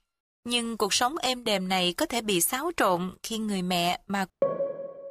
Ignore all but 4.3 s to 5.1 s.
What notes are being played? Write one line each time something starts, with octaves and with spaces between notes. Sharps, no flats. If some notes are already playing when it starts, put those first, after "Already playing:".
C#5